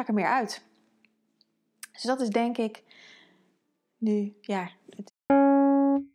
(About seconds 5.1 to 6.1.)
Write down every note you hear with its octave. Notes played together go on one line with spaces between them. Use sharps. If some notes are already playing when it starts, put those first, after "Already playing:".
C#4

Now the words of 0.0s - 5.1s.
ik er meer uit. Dus dat is denk ik nu, ja, het